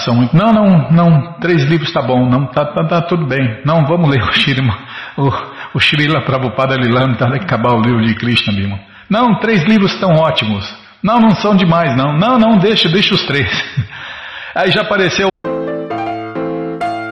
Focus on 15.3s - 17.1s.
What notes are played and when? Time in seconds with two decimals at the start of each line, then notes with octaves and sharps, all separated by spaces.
15.44 E3 A3 C4 C5
15.67 D5
15.90 A2 F5
15.98 G5
16.06 F5
16.35 E3 A3 C4
16.80 A2 F5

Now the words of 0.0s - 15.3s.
são muito... Não, não, não, três livros está bom, não, tá, tá, tá, tudo bem. Não, vamos ler o Shirima, o, o Srila Prabhupada Lilamrita, vai acabar o livro de Krishna, Bima. Não, três livros estão ótimos. Não, não são demais, não. Não, não, deixa, deixa os três. Aí já apareceu